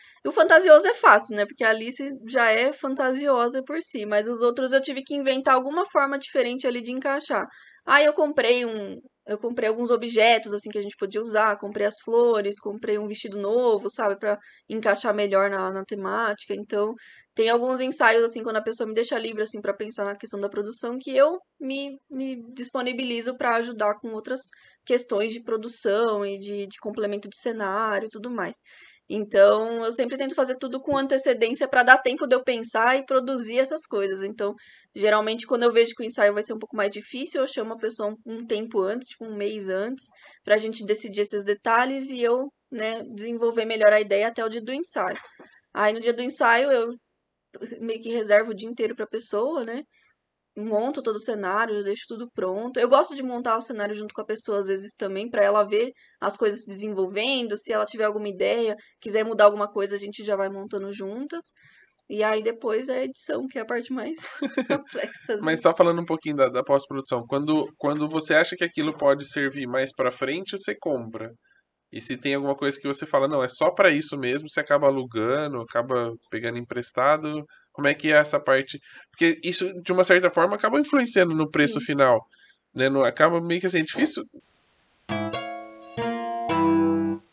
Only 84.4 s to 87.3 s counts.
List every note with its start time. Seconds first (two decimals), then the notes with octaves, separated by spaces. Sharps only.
85.09 G#2 E4
85.33 C#5 F5
85.97 A#3 F4
86.49 G2 E3 E4